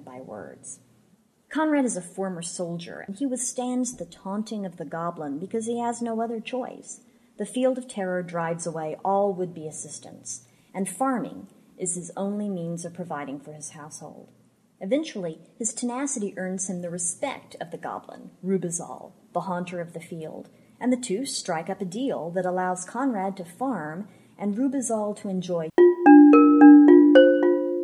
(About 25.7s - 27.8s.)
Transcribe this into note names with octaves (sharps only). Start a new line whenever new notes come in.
F4
D4
A#4
D4
F4
C5
F4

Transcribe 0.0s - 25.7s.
by words. Conrad is a former soldier, and he withstands the taunting of the goblin because he has no other choice. The field of terror drives away all would be assistance, and farming is his only means of providing for his household. Eventually, his tenacity earns him the respect of the goblin, Rubizal, the haunter of the field, and the two strike up a deal that allows Conrad to farm and Rubizal to enjoy